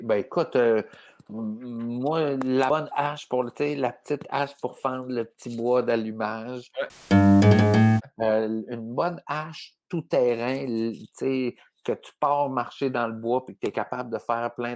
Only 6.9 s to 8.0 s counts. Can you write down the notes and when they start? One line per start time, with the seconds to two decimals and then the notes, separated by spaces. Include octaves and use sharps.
7.11 G2
7.42 G#2
7.51 A2
7.59 G#2
7.74 A2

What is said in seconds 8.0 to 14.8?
Euh, une bonne hache tout terrain, que tu pars marcher dans le bois et que tu es capable de faire plein